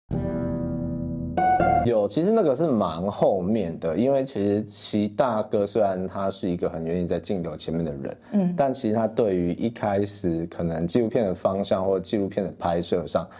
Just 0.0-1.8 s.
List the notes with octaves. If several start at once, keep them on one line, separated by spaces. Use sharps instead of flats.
F1 E2 G3
F#5
D#1 F5